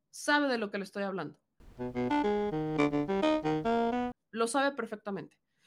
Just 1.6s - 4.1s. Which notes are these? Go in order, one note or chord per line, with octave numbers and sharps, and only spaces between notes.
B2
B2
D4
G#3
D#3
D3
D3
G3
D#4
D#3
A#3
B3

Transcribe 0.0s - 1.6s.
sabe de lo que le estoy hablando,